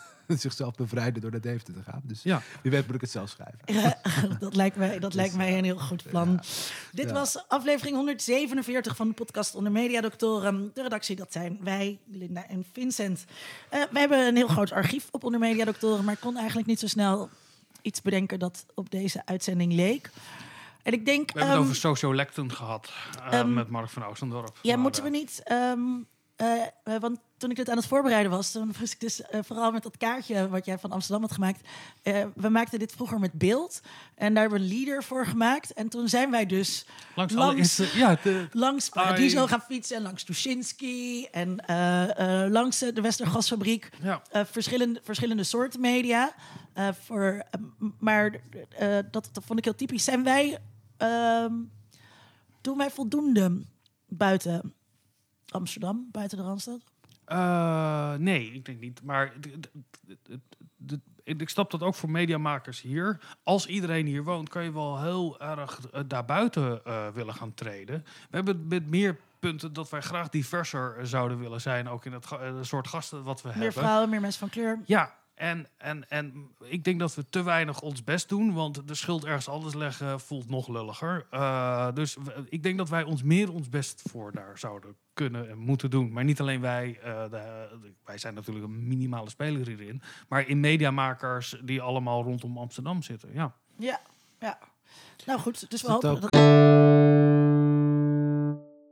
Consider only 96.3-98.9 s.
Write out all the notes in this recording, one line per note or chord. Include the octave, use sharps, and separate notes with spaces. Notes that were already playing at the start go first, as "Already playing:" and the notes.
D3 A4 E5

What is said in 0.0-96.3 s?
zichzelf bevrijdde door naar Deventer te gaan. Dus Ja. wie weet moet ik het zelf schrijven. Ja, dat lijkt mij, dat lijkt mij een heel goed plan. Dit Ja. was aflevering 147 van de podcast Onder Mediadoktoren. De redactie, dat zijn wij, Linda en Vincent. Eh wij hebben een heel groot archief op Onder Mediadoktoren, maar ik kon eigenlijk niet zo snel iets bedenken dat op deze uitzending leek. En ik denk... We hebben het ehm, over sociolecten gehad eh, ehm, met Mark van Oostendorp. Ja, Maar, moeten we eh, niet. ehm, eh, eh, want toen ik dit aan het voorbereiden was, toen was ik dus eh, vooral met dat kaartje wat jij van Amsterdam had gemaakt. eh, we maakten dit vroeger met beeld. En daar hebben we een leader voor gemaakt. En toen zijn wij dus Langs, ja, de, langs Paradiso gaan fietsen. En langs Tuschinski. En eh, langs de Westergasfabriek. ja. Verschillende, verschillende soorten media. Voor, maar dat, dat vond ik heel typisch. Zijn wij, ehm, doen wij voldoende buiten Amsterdam, buiten de Randstad? Eh, nee, ik denk niet. Maar ik snap dat ook voor mediamakers hier. Als iedereen hier woont, kan je wel heel erg eh, daarbuiten eh, willen gaan treden. We hebben met meer punten dat wij graag diverser zouden willen zijn. Ook in het soort gasten wat we Meer hebben. vrouwen, meer mensen van kleur. Ja, en, en, en ik denk dat we te weinig ons best doen. Want de schuld ergens anders leggen voelt nog lulliger. Eh, dus ik denk dat wij ons meer ons best voor daar zouden kunnen en moeten doen. Maar niet alleen wij. eh, wij zijn natuurlijk een minimale speler hierin. Maar in mediamakers die allemaal rondom Amsterdam zitten. Ja. Ja, ja. Nou goed, dus we hopen ook dat...